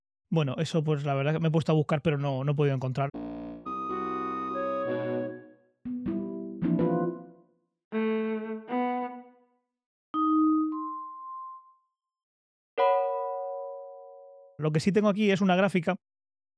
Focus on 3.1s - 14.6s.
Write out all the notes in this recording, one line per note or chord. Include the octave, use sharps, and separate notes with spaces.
A#1
C2 D#6
C2 F#4
C#5
G#2 B2
B3
G3 E4
E3 F3 A#3 C4 D4 E4
F4 B4
A3
B3
D#4
C6
A#4 C#5 F#5 B5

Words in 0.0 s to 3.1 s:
Bueno, eso pues la verdad que me he puesto a buscar, pero no, no he podido encontrar.